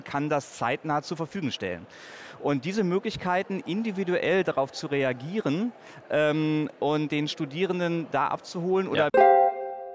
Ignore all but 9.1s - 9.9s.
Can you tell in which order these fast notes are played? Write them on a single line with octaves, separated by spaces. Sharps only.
C5 G4 F5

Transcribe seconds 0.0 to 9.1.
kann das zeitnah zur Verfügung stellen. Und diese Möglichkeiten, individuell darauf zu reagieren ähm, und den Studierenden da abzuholen oder ja.